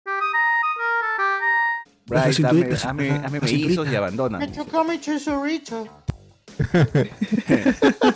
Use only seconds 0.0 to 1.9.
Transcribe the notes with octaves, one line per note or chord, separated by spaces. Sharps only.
G4
D#6
A#5
D#6
A#4
A4
G4
A#5